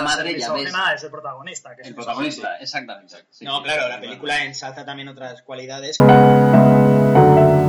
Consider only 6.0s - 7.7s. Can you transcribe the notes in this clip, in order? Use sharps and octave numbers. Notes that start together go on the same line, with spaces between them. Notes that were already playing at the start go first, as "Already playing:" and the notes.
Already playing: C#3 G#3 B3
F#5
C#3 G#3 B3 E5
F#2 D3 F#3 A3 F#5
E5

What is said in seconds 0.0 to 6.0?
madre ya ves es el protagonista. Que el protagonista, exactamente. sí, no, sí, claro, sí, la película ensalza también otras cualidades